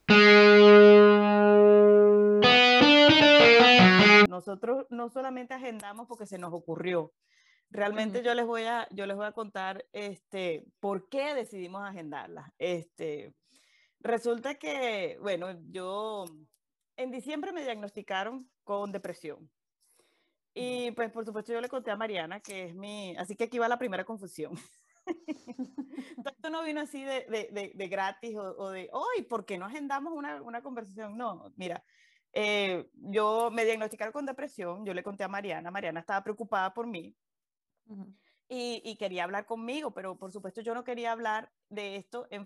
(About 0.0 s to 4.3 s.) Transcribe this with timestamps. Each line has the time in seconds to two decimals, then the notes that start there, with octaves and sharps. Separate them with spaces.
0.10 G#3
2.44 B3
2.82 D4
3.09 D#4
3.21 D4
3.40 A#3
3.60 B3
3.79 F#3
3.99 G#3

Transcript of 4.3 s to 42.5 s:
Nosotros no solamente agendamos porque se nos ocurrió. Realmente yo les voy a, yo les voy a contar este, por qué decidimos agendarlas. Este, resulta que, bueno, yo en diciembre me diagnosticaron con depresión. Y pues por supuesto yo le conté a Mariana, que es mi, así que aquí va la primera confusión. Esto no vino así de, de, de, gratis o, de, hoy, ¿por qué no agendamos una, una conversación? No, mira, eh, yo me diagnosticaron con depresión, yo le conté a Mariana, Mariana estaba preocupada por mí y, y, quería hablar conmigo, pero por supuesto yo no quería hablar de esto en